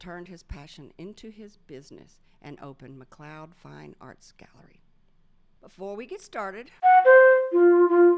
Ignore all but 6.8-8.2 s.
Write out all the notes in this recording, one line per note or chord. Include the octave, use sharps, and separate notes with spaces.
F#5
C5
F4
F4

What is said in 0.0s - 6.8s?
turned his passion into his business and opened McLeod Fine Arts Gallery. Before we get started